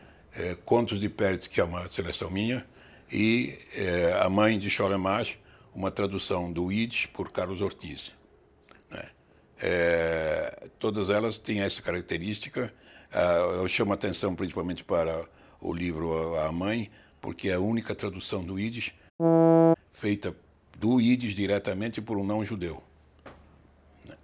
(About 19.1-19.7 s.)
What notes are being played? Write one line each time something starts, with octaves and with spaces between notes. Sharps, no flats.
E3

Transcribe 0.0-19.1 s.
é, Contos de Pérez, que é uma seleção minha, e é, A Mãe de Cholemach, uma tradução do Yiddish por Carlos Ortiz. Né? É, todas elas têm essa característica. Eu chamo atenção principalmente para o livro A Mãe, porque é a única tradução do Yiddish